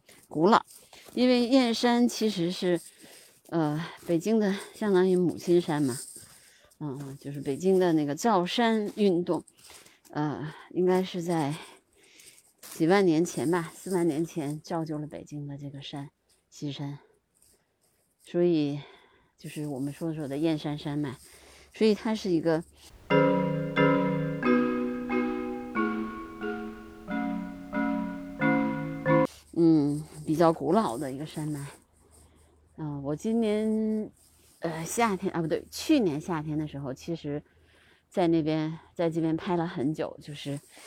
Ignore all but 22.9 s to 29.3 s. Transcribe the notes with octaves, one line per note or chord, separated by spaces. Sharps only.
D#3 F#3 C#4 G#4 B4
D#3 F#3 C#4 G#4 B4
B3 D#4 F#4 B4
B3 D#4 F#4 B4
A3 E4 G#4
A3 E4 G#4
F#3 A3 C#4
F#3 A3 C#4
D#3 A3 C#4 E4
D#3 A3 C#4 E4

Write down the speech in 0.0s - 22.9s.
古老，因为燕山其实是呃北京的相当于母亲山嘛，嗯，就是北京的那个造山运动。呃，应该是在几万年前吧，四万年前造就了北京的这个山西山，所以就是我们说说的燕山山脉，所以它是一个